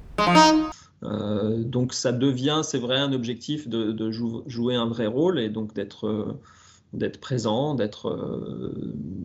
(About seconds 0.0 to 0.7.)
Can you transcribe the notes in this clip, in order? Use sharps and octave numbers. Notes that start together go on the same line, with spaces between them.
G#3
F3
D#4